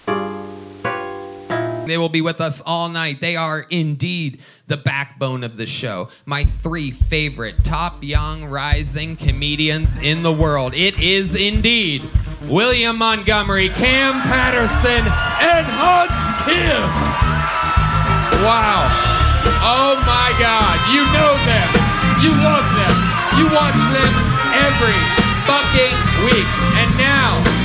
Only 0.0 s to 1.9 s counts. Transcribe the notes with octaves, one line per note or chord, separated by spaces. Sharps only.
G2 F4 G#4 D5
F4 G4 B4 C#5
A#2 D#4 E4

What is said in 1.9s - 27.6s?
They will be with us all night. They are indeed the backbone of the show. My three favorite top young rising comedians in the world. It is indeed William Montgomery, Kam Patterson, and Hans Kim. Wow. Oh my God. You know them. You love them. You watch them every fucking week. And now